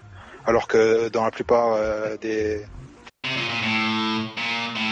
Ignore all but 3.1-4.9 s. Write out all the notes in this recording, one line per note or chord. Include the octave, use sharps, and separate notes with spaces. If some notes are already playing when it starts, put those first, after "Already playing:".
C3
A#2
A#2
A2
A#2
A2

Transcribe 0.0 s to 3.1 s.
alors que dans la plupart euh, des